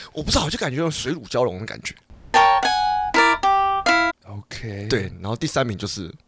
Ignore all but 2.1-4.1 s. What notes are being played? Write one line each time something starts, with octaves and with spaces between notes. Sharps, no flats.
A#4 C#5 G5 A5
F#5 G#5
E4 A#4 D5
G4
E4 F5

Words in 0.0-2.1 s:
我不知道，我就感觉有水乳交融的感觉。